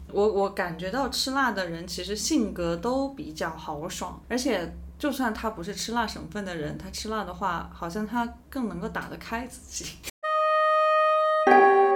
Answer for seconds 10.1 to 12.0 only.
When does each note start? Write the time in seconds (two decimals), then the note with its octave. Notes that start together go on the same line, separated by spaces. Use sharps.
10.23 D#5
11.47 G4 C#5 G5